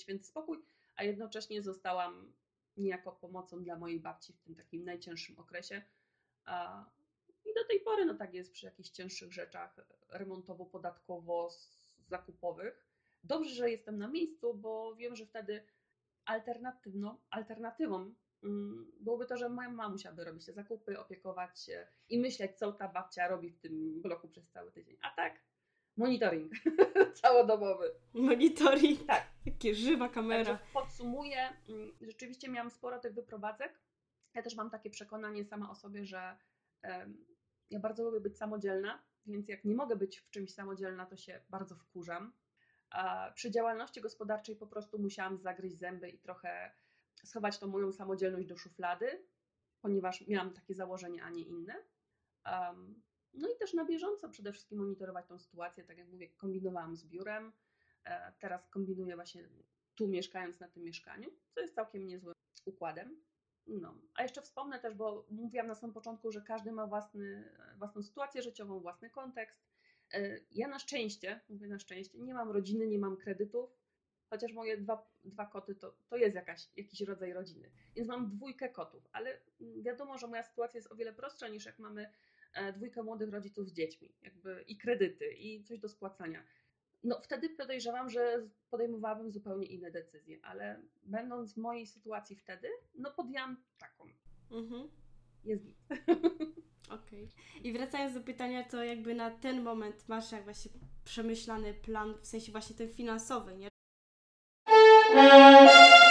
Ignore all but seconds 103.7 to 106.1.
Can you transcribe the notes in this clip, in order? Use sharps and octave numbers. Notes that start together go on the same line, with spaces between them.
A4
C#4
F5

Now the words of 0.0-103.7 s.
święty spokój, a jednocześnie zostałam niejako pomocą dla mojej babci w tym takim najcięższym okresie. I do tej pory no tak jest przy jakichś cięższych rzeczach remontowo-podatkowo-zakupowych Dobrze, że jestem na miejscu, bo wiem, że wtedy alternatywną, alternatywą mm, byłoby to, że moja mama musiałaby robić te zakupy, opiekować się i myśleć, co ta babcia robi w tym bloku przez cały tydzień. A tak, monitoring całodobowy. Monitoring? Tak. Takie żywa kamera. Także podsumuję, mm, rzeczywiście miałam sporo tych wyprowadzek. Ja też mam takie przekonanie sama o sobie, że ja bardzo lubię być samodzielna, więc jak nie mogę być w czymś samodzielna, to się bardzo wkurzam przy działalności gospodarczej po prostu musiałam zagryźć zęby i trochę schować tą moją samodzielność do szuflady, ponieważ miałam takie założenie, a nie inne. No i też na bieżąco przede wszystkim monitorować tą sytuację. Tak jak mówię, kombinowałam z biurem. E, teraz kombinuję właśnie tu mieszkając na tym mieszkaniu, co jest całkiem niezłym układem. No, a jeszcze wspomnę też, bo mówiłam na samym początku, że każdy ma własny, własną sytuację życiową, własny kontekst. E, ja na szczęście, mówię na szczęście, nie mam rodziny, nie mam kredytów, chociaż moje dwa, dwa koty to, to jest jakaś, jakiś rodzaj rodziny. Więc mam dwójkę kotów, ale wiadomo, że moja sytuacja jest o wiele prostsza niż jak mamy e, dwójkę młodych rodziców z dziećmi, jakby i kredyty, i coś do spłacania. No wtedy podejrzewam, że podejmowałabym zupełnie inne decyzje, ale będąc w mojej sytuacji wtedy, no podjęłam taką. Mhm. Jest git. Okej. Okay. I wracając do pytania, to jakby na ten moment masz jak właśnie przemyślany plan, w sensie właśnie ten finansowy, nie?